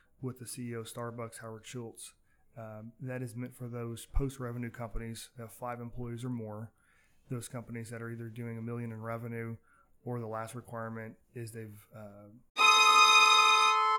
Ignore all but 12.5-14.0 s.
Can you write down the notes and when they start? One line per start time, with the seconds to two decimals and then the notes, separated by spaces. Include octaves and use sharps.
12.61 A4 C6 D#6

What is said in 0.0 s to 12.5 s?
with the CEO of Starbucks, Howard Schultz. Um, that is meant for those post revenue companies that have five employees or more, those companies that are either doing a million in revenue or the last requirement is they've uh,